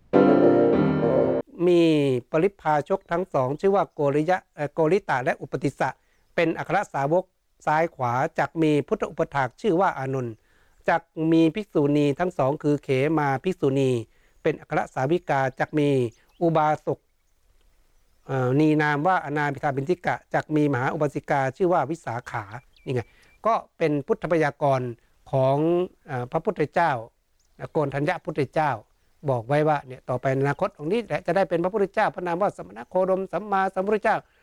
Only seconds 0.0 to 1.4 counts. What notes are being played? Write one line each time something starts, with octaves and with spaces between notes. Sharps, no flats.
G2 D3 G3 C4 F4
A2
A#2
F2 D#3 G3
A#2
C3
A#2